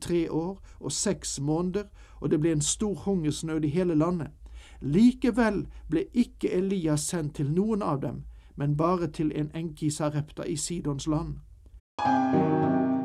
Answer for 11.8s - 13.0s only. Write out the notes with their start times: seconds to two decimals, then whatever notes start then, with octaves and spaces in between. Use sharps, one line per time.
11.99 G#5
12.05 C3 G5
12.33 D#3 F#3
12.62 C3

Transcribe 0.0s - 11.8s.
tre år og seks måneder, og det ble en stor hungersnød i hele landet. Likevel ble ikke Elia sendt til noen av dem, men bare til en enke i Sarepta i Sidons land.